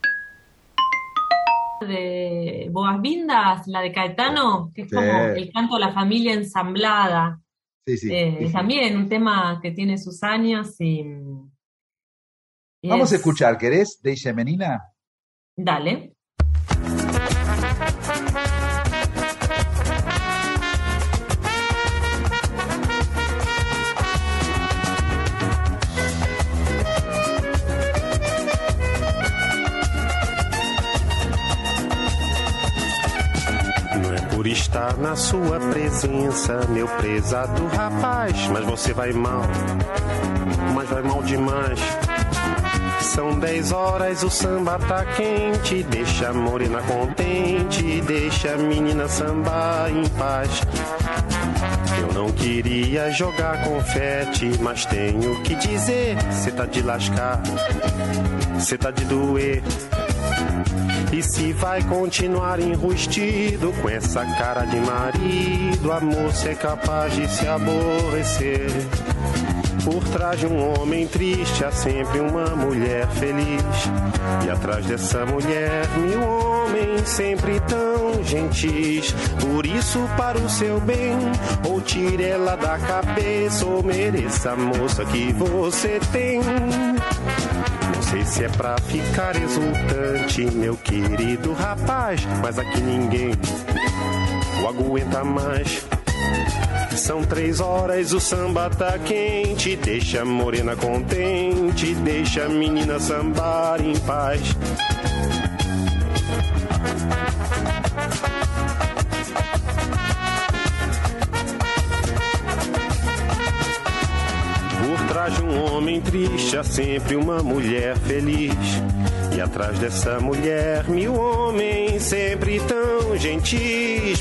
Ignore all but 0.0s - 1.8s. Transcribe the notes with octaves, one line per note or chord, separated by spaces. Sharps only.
G#6
C6
C7
D#6
F5
A#5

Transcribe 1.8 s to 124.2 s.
de Boas Vindas, la de Caetano, que es Sí. como el canto a la familia ensamblada. Sí, sí, Eh, sí, sí. También un tema que tiene sus años y, y Vamos a es- escuchar, ¿querés? Deije Menina. Dale. Não é por estar na sua presença, meu prezado rapaz, mas você vai mal, mas vai mal demais. São 10 horas, o samba tá quente, deixa a morena contente, deixa a menina sambar em paz. Eu não queria jogar confete, mas tenho que dizer, cê tá de lascar, cê tá de doer. E se vai continuar enrustido com essa cara de marido, a moça é capaz de se aborrecer. Por trás de um homem triste há sempre uma mulher feliz. E atrás dessa mulher, mil homens sempre tão gentis. Por isso, para o seu bem, ou tire ela da cabeça, ou mereça a moça que você tem. Não sei se é pra ficar exultante, meu querido rapaz, mas aqui ninguém o aguenta mais. São três horas, o samba tá quente, deixa a morena contente, deixa a menina sambar em paz. Por trás de um homem triste há sempre uma mulher feliz. E atrás dessa mulher, mil homens sempre tão gentis.